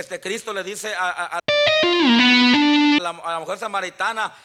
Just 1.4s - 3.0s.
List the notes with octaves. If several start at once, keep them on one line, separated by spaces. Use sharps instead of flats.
D5
D#5
F4
A#3
B3
D4